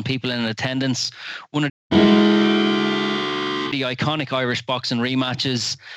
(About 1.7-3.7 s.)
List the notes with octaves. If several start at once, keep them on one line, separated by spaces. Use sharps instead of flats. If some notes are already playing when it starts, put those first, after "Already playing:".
G#3 E4 F#4 A4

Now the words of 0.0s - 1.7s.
people in attendance. One of